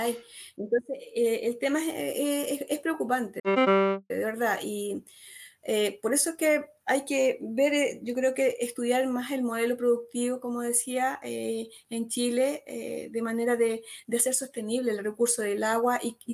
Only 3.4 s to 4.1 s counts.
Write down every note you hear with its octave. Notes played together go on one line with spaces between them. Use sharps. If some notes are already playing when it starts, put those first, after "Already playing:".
G3
C4
G3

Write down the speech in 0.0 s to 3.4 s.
hay. Entonces, eh, el tema es, preocupante,